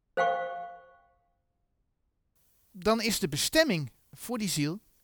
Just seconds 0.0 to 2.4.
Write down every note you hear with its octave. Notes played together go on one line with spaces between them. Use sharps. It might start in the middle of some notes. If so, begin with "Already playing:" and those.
C5 F5 G5 C#6